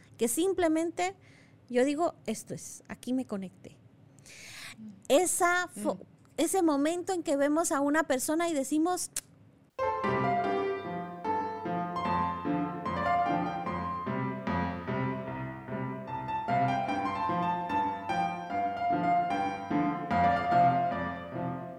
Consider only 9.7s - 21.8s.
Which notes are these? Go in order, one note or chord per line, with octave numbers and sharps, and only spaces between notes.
C5
A4
C3 G3 G4
F5
G2 G4
F3
G2 A4
F3
C6
F2 A5
D3 F3
F2 C6
D5
F5
D3 F3 G5
G5
F2 C6
C3 G3
F2
C3 G3
C2
C3 G3
C2 A5
A5
C3 G3 F5
G5
G2 G5
C6
A5
F3
A5
G2 A5
F3 G5
G2 F5
F5
D3 F3
F5
G2 G5
D3 F3
F2 F5
D5
F5
C3 F3 F5
F2 D5
C3 F3